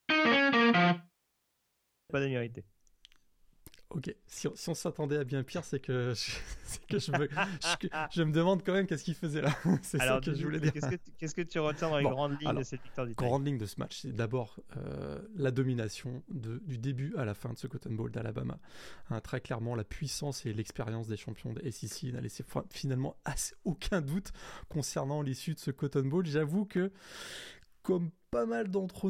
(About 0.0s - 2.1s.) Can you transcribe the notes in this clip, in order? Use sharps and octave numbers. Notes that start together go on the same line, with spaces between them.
D#4
A#3
C#4
A#3
F3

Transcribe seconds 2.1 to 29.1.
pas de Ok, si on, si on s'attendait à bien pire, c'est que, je, que je, me, je, me demande quand même qu'est-ce qu'il faisait là. c'est ça que je voulais dire. Qu'est-ce que, tu retiens dans les grandes lignes de cette victoire du Grande ligne de ce match, c'est d'abord euh, la domination de, du début à la fin de ce Cotton Bowl d'Alabama. Hein, très clairement, la puissance et l'expérience des champions de SEC n'a laissé finalement assez, aucun doute concernant l'issue de ce Cotton Bowl. J'avoue que comme pas mal d'entre